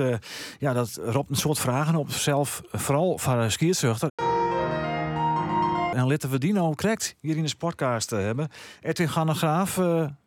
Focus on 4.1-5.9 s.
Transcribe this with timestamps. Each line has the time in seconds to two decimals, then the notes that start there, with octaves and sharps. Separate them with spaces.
4.19 C2 C3 F3 A#4
4.51 C5
4.58 D#2 D#3 D#5
4.71 D#5
4.84 F5
4.97 D#2 D#3 G#5
5.16 A#5
5.36 G#1 G#2 F3 C6
5.49 A#5
5.62 C6
5.75 F5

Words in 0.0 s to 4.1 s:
Uh, ja, dat roept een soort vragen op zelf. Vooral van de skierzuchter.